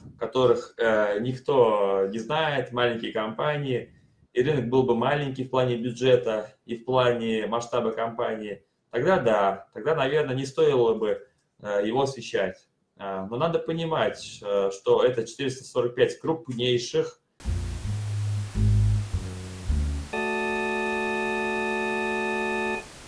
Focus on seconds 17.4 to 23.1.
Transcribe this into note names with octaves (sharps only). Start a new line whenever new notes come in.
A#1 F2
G#2
G#1
F#2
D2 C#4
A3 F#4 A4 D5 A5 D#6